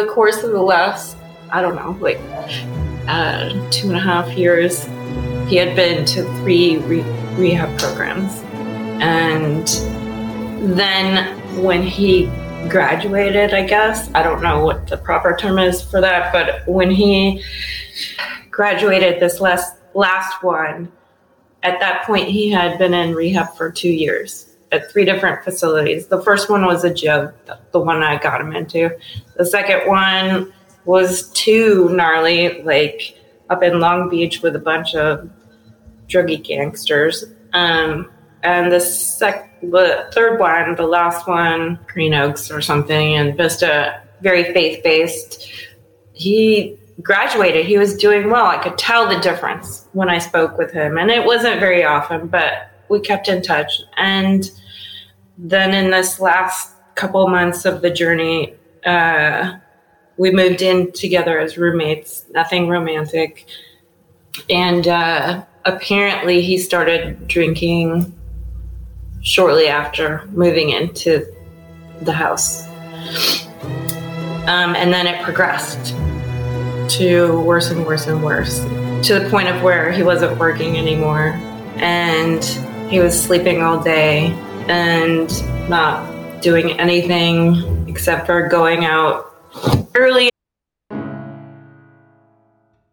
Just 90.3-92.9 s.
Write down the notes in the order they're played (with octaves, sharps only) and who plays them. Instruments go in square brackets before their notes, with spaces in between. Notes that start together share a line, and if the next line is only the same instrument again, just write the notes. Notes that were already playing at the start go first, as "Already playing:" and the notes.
[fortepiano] A2 C#3 G#3